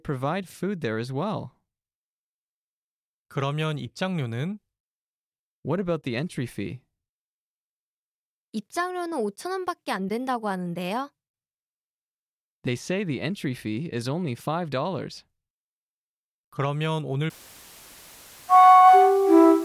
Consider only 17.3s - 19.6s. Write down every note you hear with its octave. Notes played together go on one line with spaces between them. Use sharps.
F#5 C#6
G4
E4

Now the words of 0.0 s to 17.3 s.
provide food there as well. 그러면 입장료는? What about the entry fee? 입장료는 5,000원밖에 안 된다고 하는데요. They say the entry fee is only $5. 그러면 오늘